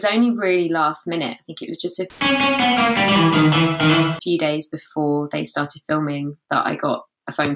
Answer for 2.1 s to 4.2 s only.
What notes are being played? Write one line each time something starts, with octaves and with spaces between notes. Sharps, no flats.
C#4
C#4
B3
A#3
G3
G3
E3
D#3
E3
D#3
E3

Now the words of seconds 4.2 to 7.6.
few days before they started filming that i got a phone